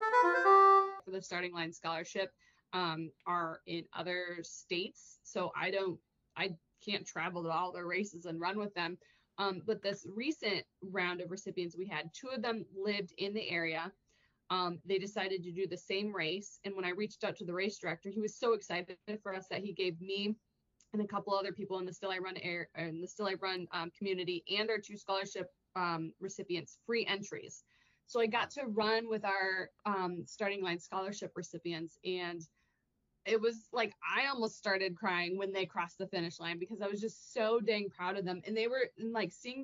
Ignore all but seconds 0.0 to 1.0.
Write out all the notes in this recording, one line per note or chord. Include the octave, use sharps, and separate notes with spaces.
A4
B4
F4
C5
G4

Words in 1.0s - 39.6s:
for the starting line scholarship um, are in other states. So I don't, I can't travel to all their races and run with them. Um, but this recent round of recipients we had, two of them lived in the area. Um, they decided to do the same race. And when I reached out to the race director, he was so excited for us that he gave me and a couple other people in the Still I Run air in the Still I Run um, community and our two scholarship um, recipients free entries. So I got to run with our um, starting line scholarship recipients and it was like I almost started crying when they crossed the finish line because I was just so dang proud of them. And they were and like seeing